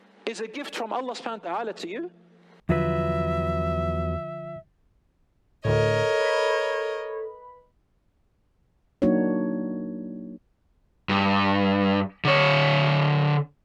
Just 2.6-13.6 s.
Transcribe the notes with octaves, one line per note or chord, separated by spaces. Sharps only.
E2 D3 F3 F#3 F4 B4 E5
D2 A2 A4 A#4 C#5 D#5
B4 B5
F#3 A#3 D4 D#4 F#4 C#5
G2
D3 C#5